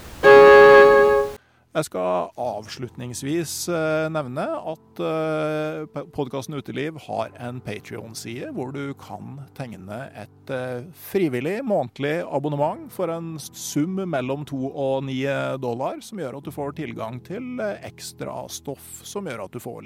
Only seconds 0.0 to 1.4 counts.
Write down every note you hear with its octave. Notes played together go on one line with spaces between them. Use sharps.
G#4 C#5